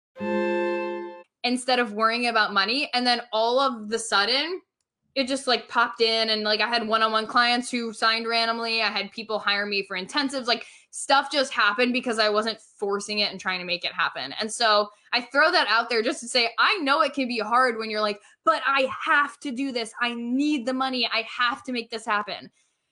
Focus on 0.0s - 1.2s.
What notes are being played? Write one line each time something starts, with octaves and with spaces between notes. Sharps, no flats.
G#3 F4 C5 A5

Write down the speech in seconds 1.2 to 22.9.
instead of worrying about money. And then all of the sudden, it just like popped in and like I had one-on-one clients who signed randomly. I had people hire me for intensives. Like stuff just happened because I wasn't forcing it and trying to make it happen. And so I throw that out there just to say I know it can be hard when you're like, but I have to do this. I need the money. I have to make this happen.